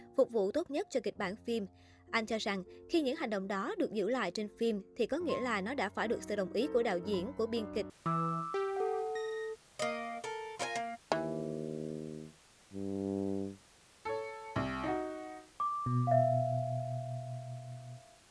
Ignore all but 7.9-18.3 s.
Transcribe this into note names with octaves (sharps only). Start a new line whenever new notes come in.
E3 D6 E6
G4
A4 F#5
A4 A#6
A#3 D#5
A4 A#4
F4 A#4 C5 G#5
A#3
D#2 E3
G2
A4 C#5
C2
D#4 F#4
D6
B2
E5 F5